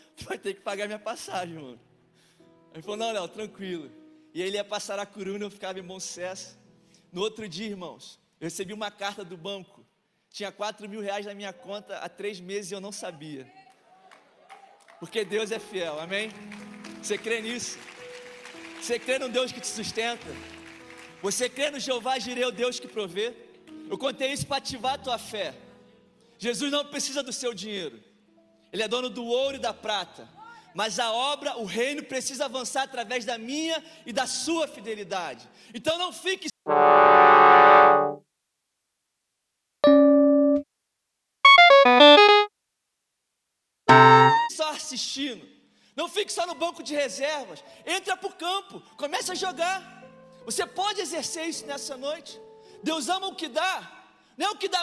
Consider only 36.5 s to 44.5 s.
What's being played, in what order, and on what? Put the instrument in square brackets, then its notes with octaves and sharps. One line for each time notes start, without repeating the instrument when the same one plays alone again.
[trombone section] D3 F#3 G3 F#4 G#4
[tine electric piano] C#4 D5
[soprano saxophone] C#6
F5
C#5
B3
D4
G#4
G#4
[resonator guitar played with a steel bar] C3 [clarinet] A4 [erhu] A#5